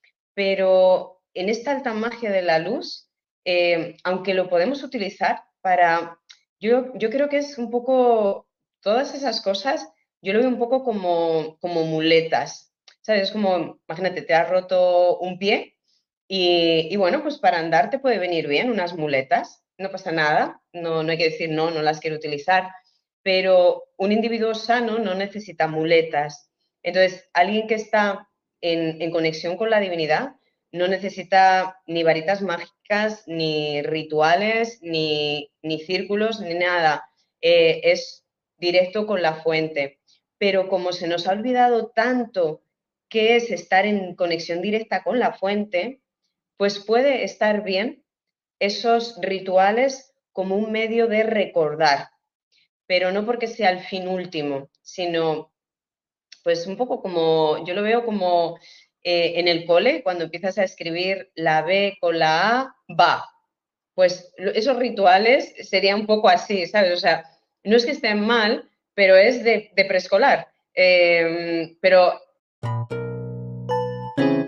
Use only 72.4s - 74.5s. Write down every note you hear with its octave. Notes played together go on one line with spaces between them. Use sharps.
A#2 B5
B1 A#4
B4 A5
C#3 E3 C4 C#4 E4 G#4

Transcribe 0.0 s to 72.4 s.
Pero en esta alta magia de la luz, eh, aunque lo podemos utilizar para yo, creo que es un poco, todas esas cosas, yo lo veo un poco como, como muletas, ¿sabes? Es como, imagínate, te has roto un pie y, bueno, pues para andar te puede venir bien unas muletas, no pasa nada, no, no hay que decir no, no las quiero utilizar, pero un individuo sano no necesita muletas. Entonces, alguien que está en, conexión con la divinidad no necesita ni varitas mágicas, ni rituales, ni, círculos, ni nada. Eh, es directo con la fuente. Pero como se nos ha olvidado tanto qué es estar en conexión directa con la fuente, pues puede estar bien esos rituales como un medio de recordar, pero no porque sea el fin último, sino pues un poco como, yo lo veo como eh, en el cole, cuando empiezas a escribir la B con la A, va. Pues esos rituales serían un poco así, ¿sabes? O sea, no es que estén mal, pero es de, preescolar. Em, pero